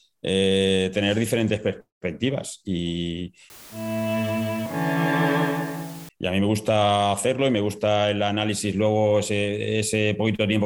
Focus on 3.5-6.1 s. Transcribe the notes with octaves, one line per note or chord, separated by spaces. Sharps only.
A2 E4
D3 E3 C#4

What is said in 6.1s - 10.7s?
a mí me gusta hacerlo y me gusta el análisis, luego ese, ese poquito tiempo